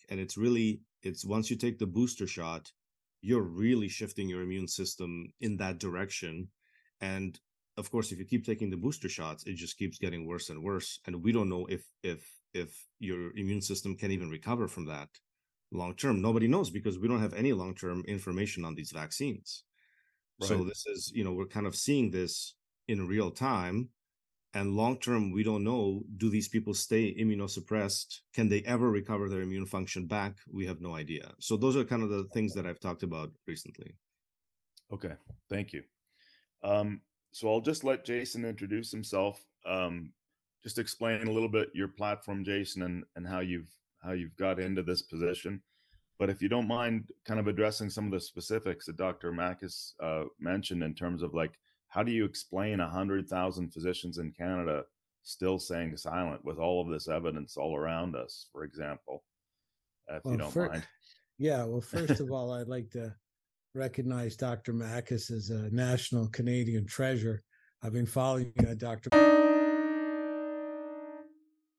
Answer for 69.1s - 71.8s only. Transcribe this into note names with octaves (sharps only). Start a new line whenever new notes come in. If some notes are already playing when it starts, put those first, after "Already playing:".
D4 D#4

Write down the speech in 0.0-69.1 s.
And it's really it's once you take the booster shot, you're really shifting your immune system in that direction. And of course, if you keep taking the booster shots, it just keeps getting worse and worse. And we don't know if if if your immune system can even recover from that long term. Nobody knows because we don't have any long term information on these vaccines. Right. So this is, you know, we're kind of seeing this in real time and long term we don't know do these people stay immunosuppressed can they ever recover their immune function back we have no idea so those are kind of the things that i've talked about recently okay thank you um, so i'll just let jason introduce himself um, just explain a little bit your platform jason and, and how you've how you've got into this position but if you don't mind kind of addressing some of the specifics that dr Makis uh, mentioned in terms of like how do you explain a hundred thousand physicians in Canada still saying silent with all of this evidence all around us, for example? If well, you don't for, mind. Yeah, well, first of all, I'd like to recognize Dr. Makis as a national Canadian treasure. I've been following uh, Dr.